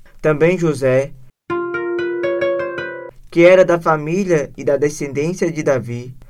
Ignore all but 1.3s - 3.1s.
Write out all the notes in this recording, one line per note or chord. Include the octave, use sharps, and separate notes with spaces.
F4
A#4
B4
C#5
C#5
C5
B4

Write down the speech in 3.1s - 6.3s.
que era da família e da descendência de Davi,